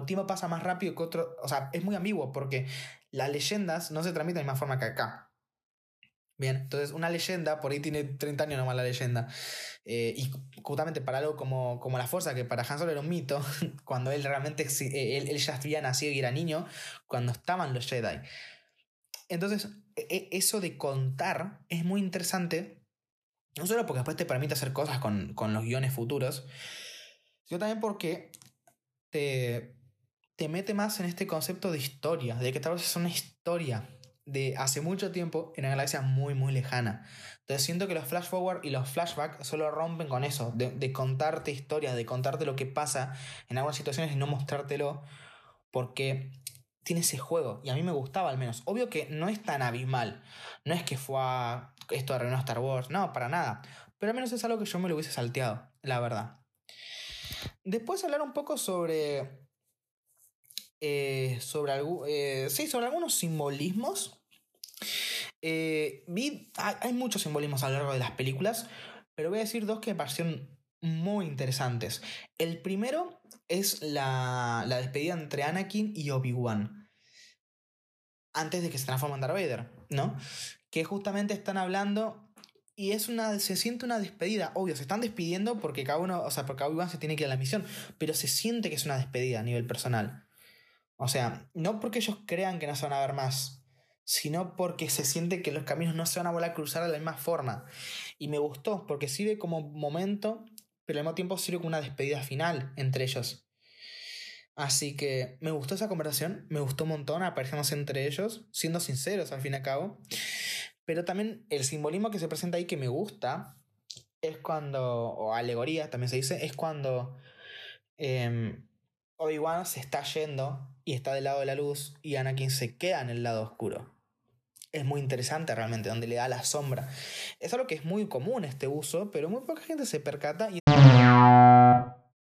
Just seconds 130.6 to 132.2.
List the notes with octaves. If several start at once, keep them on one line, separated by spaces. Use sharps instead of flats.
D3
C#3
C3
B2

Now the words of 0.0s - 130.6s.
el tiempo pasa más rápido que otro. O sea, es muy ambiguo porque las leyendas no se transmiten de la misma forma que acá. Bien, entonces una leyenda, por ahí tiene 30 años nomás la leyenda. Eh, y justamente para algo como, como la fuerza, que para Han Solo era un mito, cuando él realmente, eh, él, él ya había nacido y era niño, cuando estaban los Jedi. Entonces, e, e, eso de contar es muy interesante no solo porque después te permite hacer cosas con, los guiones futuros, sino también porque te, te mete más en este concepto de historia, de que tal vez es una historia de hace mucho tiempo en una galaxia muy muy lejana. Entonces siento que los flash forward y los flashbacks solo rompen con eso, de, contarte historias, de contarte lo que pasa en algunas situaciones y no mostrártelo porque tiene ese juego y a mí me gustaba al menos. Obvio que no es tan abismal, no es que fue a esto arruinó Star Wars. No, para nada. Pero al menos es algo que yo me lo hubiese salteado, la verdad. Después hablar un poco sobre. Eh, sobre, eh, sí, sobre algunos simbolismos. Eh, vi, hay, muchos simbolismos a lo largo de las películas, pero voy a decir dos que me parecieron muy interesantes. El primero es la, la despedida entre Anakin y Obi-Wan. Antes de que se transforme en Darth Vader, ¿no? que justamente están hablando y es una, se siente una despedida. Obvio, se están despidiendo porque cada uno, o sea, porque uno se tiene que ir a la misión, pero se siente que es una despedida a nivel personal. O sea, no porque ellos crean que no se van a ver más, sino porque se siente que los caminos no se van a volver a cruzar de la misma forma. Y me gustó, porque sirve como momento, pero al mismo tiempo sirve como una despedida final entre ellos. Así que me gustó esa conversación, me gustó un montón, aparecemos entre ellos, siendo sinceros al fin y al cabo. Pero también el simbolismo que se presenta ahí que me gusta es cuando, o alegoría también se dice, es cuando eh, Obi-Wan se está yendo y está del lado de la luz y Anakin se queda en el lado oscuro. Es muy interesante realmente, donde le da la sombra. Es algo que es muy común este uso, pero muy poca gente se percata y